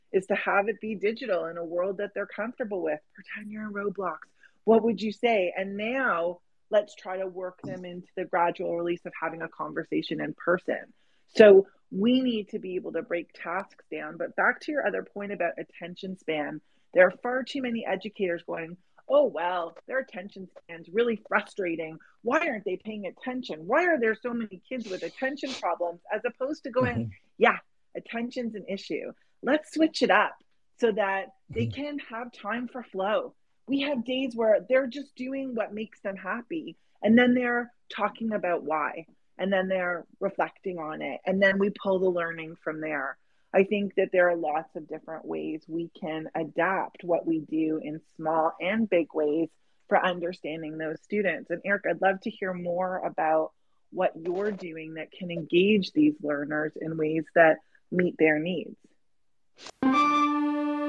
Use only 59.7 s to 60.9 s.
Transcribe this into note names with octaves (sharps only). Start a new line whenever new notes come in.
C4
D4 D6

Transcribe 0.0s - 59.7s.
is to have it be digital in a world that they're comfortable with. Pretend you're in Roblox. What would you say? And now let's try to work them into the gradual release of having a conversation in person. So we need to be able to break tasks down. But back to your other point about attention span, there are far too many educators going, oh, well, their attention span's really frustrating. Why aren't they paying attention? Why are there so many kids with attention problems? As opposed to going, mm-hmm. yeah, attention's an issue. Let's switch it up so that they mm-hmm. can have time for flow we have days where they're just doing what makes them happy. And then they're talking about why. And then they're reflecting on it. And then we pull the learning from there. I think that there are lots of different ways we can adapt what we do in small and big ways for understanding those students. And eric i'd love to hear more about what you're doing that can engage these learners in ways that meet their needs